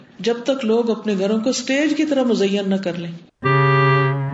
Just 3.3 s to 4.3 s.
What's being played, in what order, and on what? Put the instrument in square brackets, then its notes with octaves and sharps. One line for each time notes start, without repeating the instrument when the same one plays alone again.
[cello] C#3 [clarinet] G4